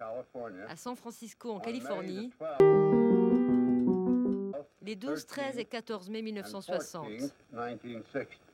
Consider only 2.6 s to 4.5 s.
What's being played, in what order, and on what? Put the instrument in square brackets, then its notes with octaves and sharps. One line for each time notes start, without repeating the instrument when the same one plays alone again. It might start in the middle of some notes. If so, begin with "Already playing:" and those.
Already playing: [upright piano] D#3 G4
G3
A#3
F#3
B3
B2
B2
F#3
B3
G3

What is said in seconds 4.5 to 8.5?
les 12, 13 et 14 mai 1960.